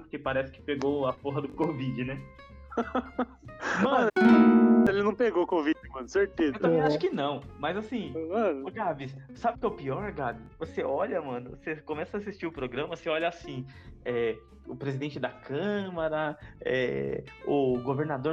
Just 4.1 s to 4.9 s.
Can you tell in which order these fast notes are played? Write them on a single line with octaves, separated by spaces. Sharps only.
F#4 A3 A#3 E4 D#4